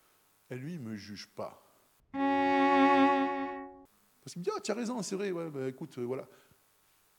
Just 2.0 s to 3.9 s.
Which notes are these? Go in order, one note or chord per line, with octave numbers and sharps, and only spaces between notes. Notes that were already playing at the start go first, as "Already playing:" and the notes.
C#4 F#4